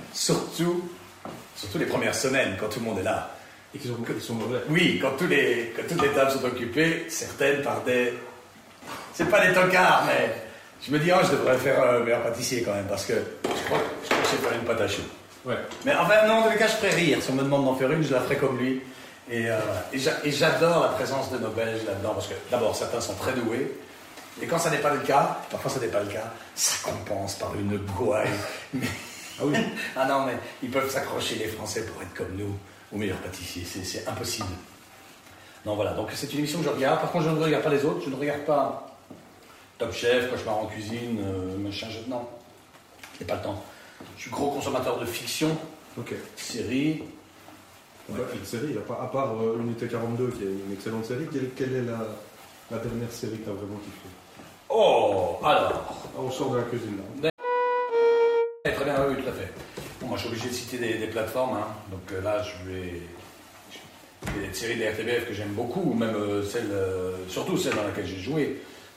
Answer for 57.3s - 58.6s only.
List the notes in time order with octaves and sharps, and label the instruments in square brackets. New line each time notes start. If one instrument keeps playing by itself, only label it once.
[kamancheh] B4
A#4